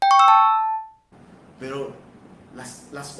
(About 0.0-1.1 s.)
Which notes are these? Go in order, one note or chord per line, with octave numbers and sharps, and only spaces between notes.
G5
C#6
E6
A5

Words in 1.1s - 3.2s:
pero las, las